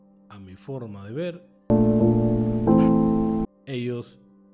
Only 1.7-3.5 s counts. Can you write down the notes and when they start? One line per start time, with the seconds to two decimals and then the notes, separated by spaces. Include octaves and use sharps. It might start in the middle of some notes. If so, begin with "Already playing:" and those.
Already playing: A#2 A3 D4
2.00 A#2 A3 D4
2.67 E3 A3 C4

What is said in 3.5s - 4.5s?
ellos